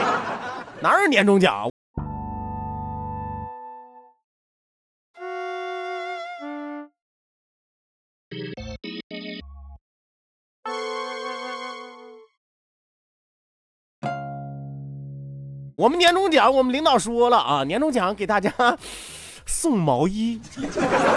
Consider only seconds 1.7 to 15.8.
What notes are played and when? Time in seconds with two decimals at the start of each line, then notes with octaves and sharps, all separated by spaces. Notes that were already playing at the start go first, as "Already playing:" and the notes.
1.97 G1 D2 B3 A5
5.20 F#4 F5
6.41 D4
8.31 C3 E3 F#3 D#4 G4 G#4
8.57 A1 D#2 A2 A3 C5 F#5
8.84 F#3 A3 B3 D#4 E4 G#4
9.11 F#3 A3 B3 D4 G#4 D#5
9.41 C#2
10.65 B3 A4 C5 C6 C#6
14.03 C#2 F5